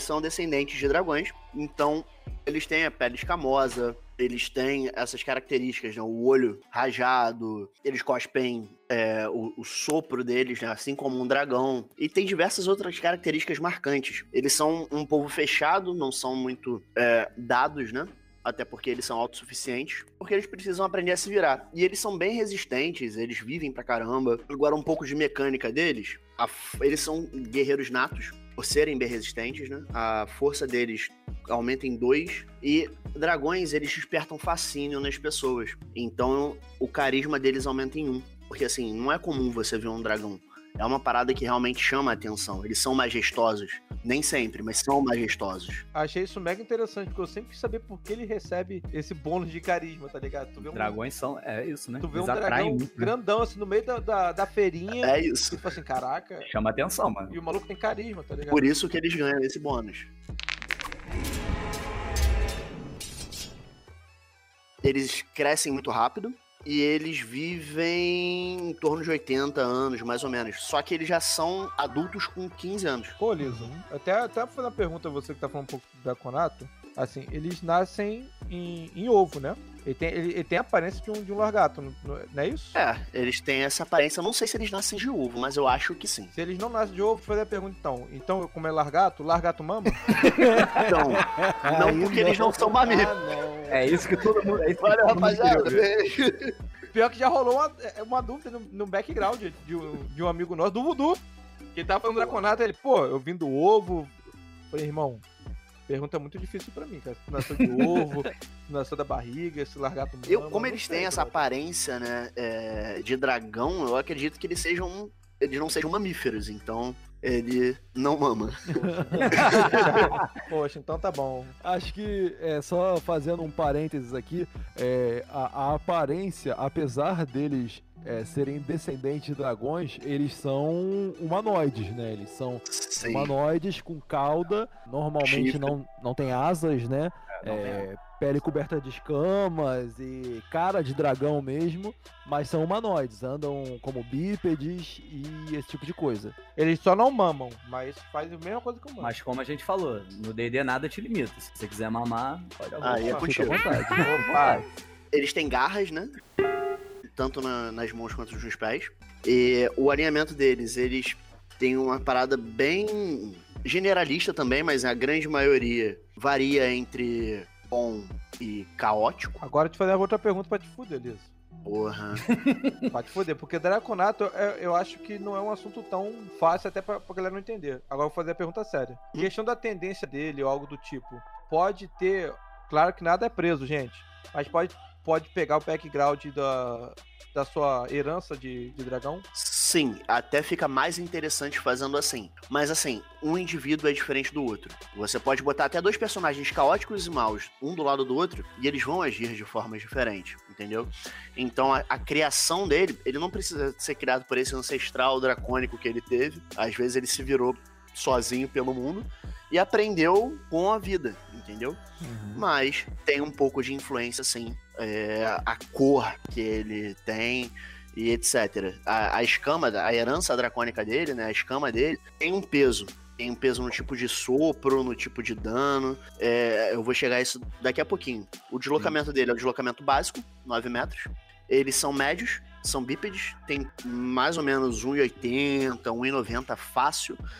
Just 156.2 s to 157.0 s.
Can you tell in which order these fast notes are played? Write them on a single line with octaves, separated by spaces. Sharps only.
G4 G#4 F5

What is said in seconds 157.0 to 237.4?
Tanto na, nas mãos quanto nos pés. E o alinhamento deles, eles têm uma parada bem generalista também, mas a grande maioria varia entre bom e caótico. Agora te fazer outra pergunta pra te fuder, Liso. Porra. Pode foder, porque Draconato eu, eu acho que não é um assunto tão fácil até pra, pra galera não entender. Agora eu vou fazer a pergunta séria. Hum? Questão da tendência dele ou algo do tipo. Pode ter. Claro que nada é preso, gente. Mas pode pode pegar o background da, da sua herança de, de dragão? Sim, até fica mais interessante fazendo assim. Mas assim, um indivíduo é diferente do outro. Você pode botar até dois personagens caóticos e maus, um do lado do outro, e eles vão agir de formas diferentes, entendeu? Então a, a criação dele, ele não precisa ser criado por esse ancestral dracônico que ele teve. Às vezes ele se virou sozinho pelo mundo e aprendeu com a vida, entendeu? Uhum. Mas tem um pouco de influência, sim. É, a cor que ele tem e etc. A, a escama, a herança dracônica dele, né? A escama dele tem um peso. Tem um peso no tipo de sopro, no tipo de dano. É, eu vou chegar a isso daqui a pouquinho. O deslocamento dele é o deslocamento básico, 9 metros. Eles são médios, são bípedes, tem mais ou menos 1,80, 1,90 fácil